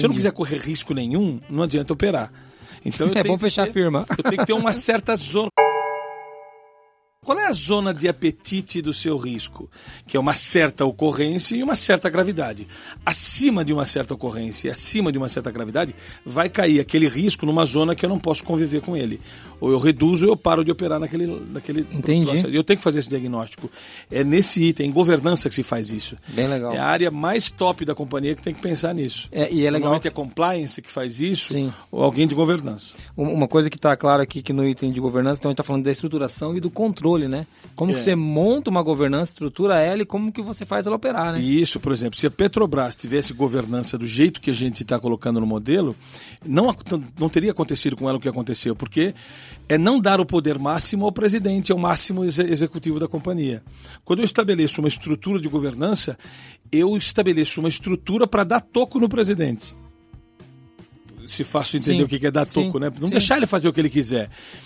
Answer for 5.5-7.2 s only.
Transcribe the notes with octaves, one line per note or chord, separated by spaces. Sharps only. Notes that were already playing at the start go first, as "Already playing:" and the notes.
A4 D5 G5 G#5 B5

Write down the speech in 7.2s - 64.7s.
Qual é a zona de apetite do seu risco? Que é uma certa ocorrência e uma certa gravidade. Acima de uma certa ocorrência e acima de uma certa gravidade, vai cair aquele risco numa zona que eu não posso conviver com ele. Ou eu reduzo ou eu paro de operar naquele, naquele Entendi. processo. Eu tenho que fazer esse diagnóstico. É nesse item, em governança, que se faz isso. Bem legal. É a área mais top da companhia que tem que pensar nisso. É, e é legal. Normalmente é compliance que faz isso, Sim. ou alguém de governança. Uma coisa que está clara aqui que no item de governança, então a gente está falando da estruturação e do controle, né? Como é. que você monta uma governança, estrutura ela e como que você faz ela operar, né? Isso, por exemplo, se a Petrobras tivesse governança do jeito que a gente está colocando no modelo, não, não teria acontecido com ela o que aconteceu, porque é não dar o poder máximo ao presidente, ao máximo executivo da companhia. Quando eu estabeleço uma estrutura de governança, eu estabeleço uma estrutura para dar toco no presidente se faço entender sim, o que é dar toco, né? Não sim. deixar ele fazer o que ele quiser.